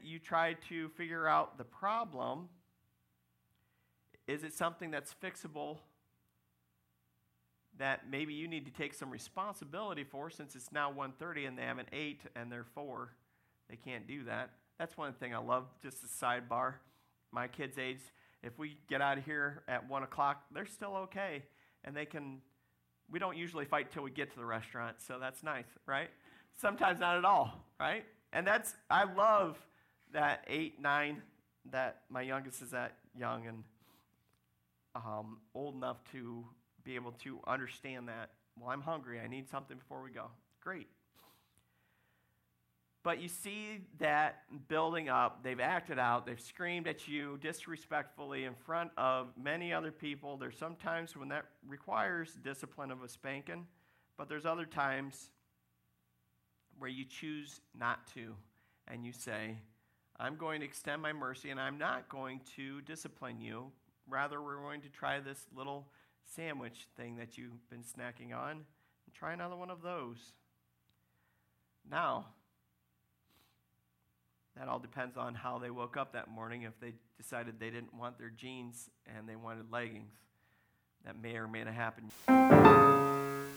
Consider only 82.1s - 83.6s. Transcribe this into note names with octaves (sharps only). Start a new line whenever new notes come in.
C4
F2 D3 G3
C#3 A5 D#6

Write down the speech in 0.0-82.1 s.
you try to figure out the problem. Is it something that's fixable that maybe you need to take some responsibility for since it's now 1.30 and they have an 8 and they're 4 they can't do that that's one thing i love just a sidebar my kids age if we get out of here at 1 o'clock they're still okay and they can we don't usually fight till we get to the restaurant so that's nice right sometimes not at all right and that's i love that 8 9 that my youngest is that young and um, old enough to be able to understand that. Well, I'm hungry. I need something before we go. Great. But you see that building up. They've acted out. They've screamed at you disrespectfully in front of many other people. There's sometimes when that requires discipline of a spanking, but there's other times where you choose not to and you say, I'm going to extend my mercy and I'm not going to discipline you. Rather, we're going to try this little sandwich thing that you've been snacking on and try another one of those. Now, that all depends on how they woke up that morning. If they decided they didn't want their jeans and they wanted leggings, that may or may not happen